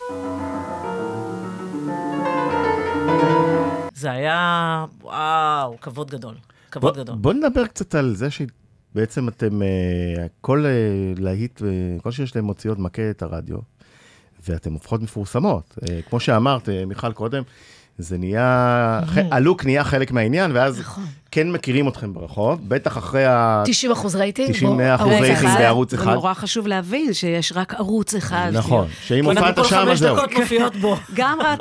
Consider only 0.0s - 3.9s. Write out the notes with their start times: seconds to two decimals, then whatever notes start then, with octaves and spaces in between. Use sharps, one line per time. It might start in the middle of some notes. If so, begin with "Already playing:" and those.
Already playing: B4
0.09 F#2
0.23 F#2
0.38 F2
0.54 F2
0.68 F3
0.84 F#3 A#4
0.98 A2
1.13 A2
1.28 F#3
1.43 F#3
1.58 F#3
1.73 D3
1.88 F3
2.03 D3
2.12 C#5
2.18 F3
2.25 C5
2.33 D3 B4
2.49 F2 A#4
2.64 F2 A4
2.78 F2
2.86 A#4
2.93 D3
3.08 E3 B4
3.19 E3 A#4
3.29 B4
3.38 G2
3.53 F#2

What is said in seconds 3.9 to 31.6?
זה היה, וואו, כבוד גדול. כבוד בוא- גדול. בוא נדבר קצת על זה שבעצם אתם, אה, כל אה, להיט, כל שיר שלהם מוציאות מכה את הרדיו, ואתם הופכות מפורסמות. אה, כמו שאמרת, אה, מיכל, קודם, זה נהיה, ח- הלוק נהיה חלק מהעניין, ואז נכון. כן מכירים אתכם ברחוב, בטח אחרי ה... 90 אחוז רייטינג? 90 בוא, אחוז ערוץ רייטינג. בערוץ אחד. זה נורא חשוב להבין שיש רק ערוץ אחד. נכון, שאם הופעת שם, אז זהו. דקות מופיעות בו. גם